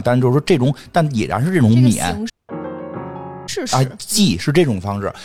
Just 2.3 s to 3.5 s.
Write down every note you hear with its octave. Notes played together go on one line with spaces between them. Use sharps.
F2 D#3 F#3 A#3 C#5
C5
C#5
F2 C#3 F#3 C#5
G#5